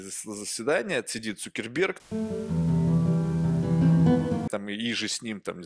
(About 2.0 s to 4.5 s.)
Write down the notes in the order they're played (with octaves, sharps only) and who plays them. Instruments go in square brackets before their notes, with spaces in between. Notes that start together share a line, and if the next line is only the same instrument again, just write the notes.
[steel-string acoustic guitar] A3
G3
E2
C3
E3
G3
E2
C3
E3
D#2 C4
D#2
B3
D#3
A#3